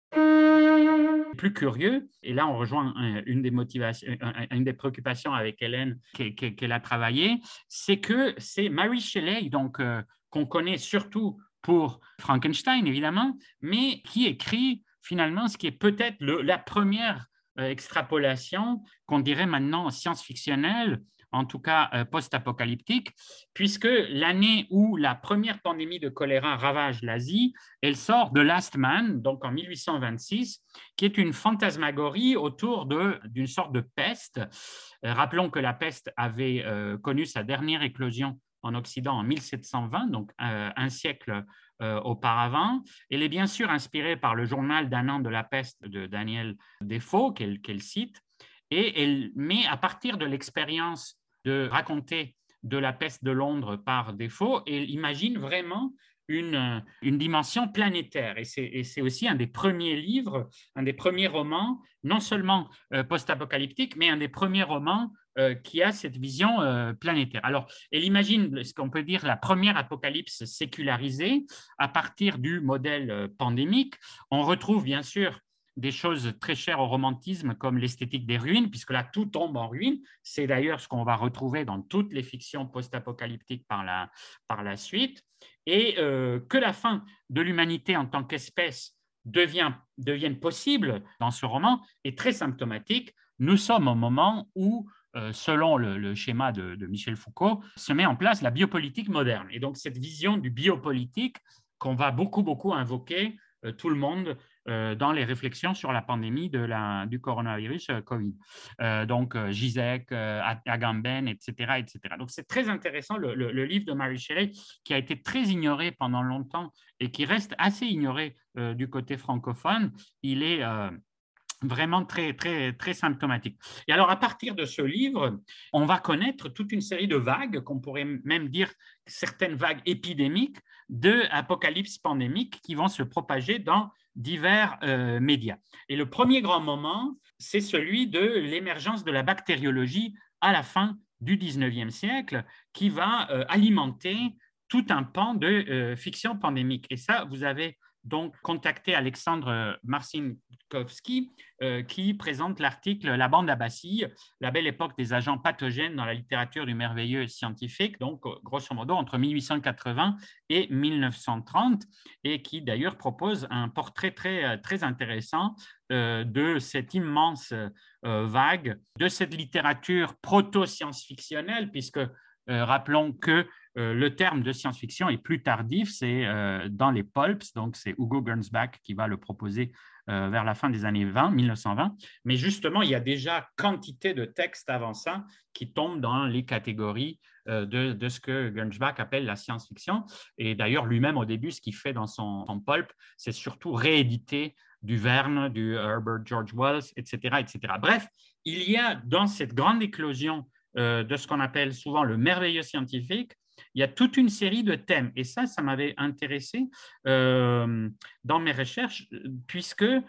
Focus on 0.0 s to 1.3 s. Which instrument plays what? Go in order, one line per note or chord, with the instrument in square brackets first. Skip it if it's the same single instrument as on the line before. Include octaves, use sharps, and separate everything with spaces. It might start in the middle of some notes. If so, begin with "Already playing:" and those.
[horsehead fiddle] D#4